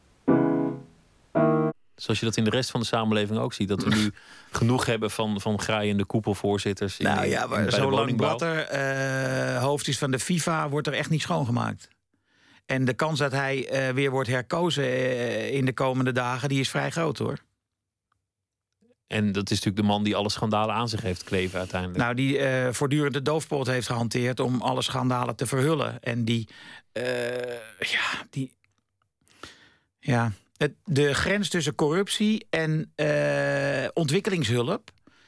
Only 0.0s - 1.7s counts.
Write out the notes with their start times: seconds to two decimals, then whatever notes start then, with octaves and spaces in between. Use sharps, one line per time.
0.28 C#3 E3 G#3 B3
1.35 D#3 A#3 E4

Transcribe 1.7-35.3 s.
Zoals je dat in de rest van de samenleving ook ziet. Dat we nu genoeg hebben van, van graaiende koepelvoorzitters. In, nou ja, maar zolang Blatter uh, hoofd is van de FIFA, wordt er echt niet schoongemaakt. En de kans dat hij uh, weer wordt herkozen uh, in de komende dagen, die is vrij groot hoor. En dat is natuurlijk de man die alle schandalen aan zich heeft kleven uiteindelijk. Nou, die uh, voortdurend de doofpot heeft gehanteerd om alle schandalen te verhullen. En die, uh, ja, die, ja, het, de grens tussen corruptie en uh, ontwikkelingshulp